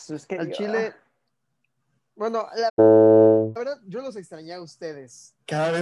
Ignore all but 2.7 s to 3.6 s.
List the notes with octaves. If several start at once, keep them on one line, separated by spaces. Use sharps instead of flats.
A2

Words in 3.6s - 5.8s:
verdad, yo los extrañé a ustedes. Cada vez